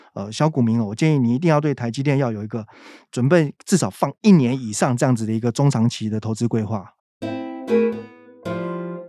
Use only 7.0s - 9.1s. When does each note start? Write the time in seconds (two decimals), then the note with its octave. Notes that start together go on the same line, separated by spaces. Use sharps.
7.22 C4 E4
7.67 A3 E4 F#4 G#4 A#4 G#5
7.92 B3
8.45 F3 G3 E4 F4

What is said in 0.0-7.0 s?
呃小股民哦，我建议你一定要对台积电要有一个准备，至少放一年以上这样子的一个中长期的投资规划。